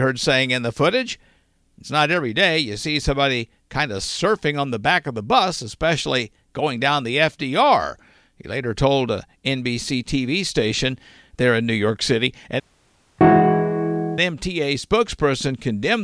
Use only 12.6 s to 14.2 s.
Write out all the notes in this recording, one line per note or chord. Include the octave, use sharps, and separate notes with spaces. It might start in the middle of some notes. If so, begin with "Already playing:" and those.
E3 G#3 E4 F#4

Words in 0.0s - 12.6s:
heard saying in the footage. It's not every day you see somebody kind of surfing on the back of the bus, especially going down the FDR. He later told a NBC TV station there in New York City. An